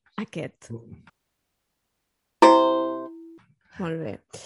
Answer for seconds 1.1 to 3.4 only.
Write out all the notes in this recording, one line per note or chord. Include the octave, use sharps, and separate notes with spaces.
C3 E4 C5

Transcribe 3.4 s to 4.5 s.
Molt bé.